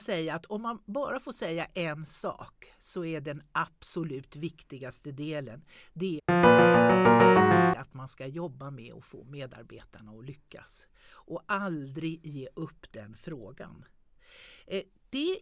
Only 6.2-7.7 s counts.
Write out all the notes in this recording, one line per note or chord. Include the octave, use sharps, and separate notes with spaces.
F3
A#2 B4
F3
A#2
F#3
A#2 A#4
F#3 A#4
G#2 F#4
F3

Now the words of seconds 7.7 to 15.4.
är att man ska jobba med att få medarbetarna att lyckas och aldrig ge upp den frågan. Eh, det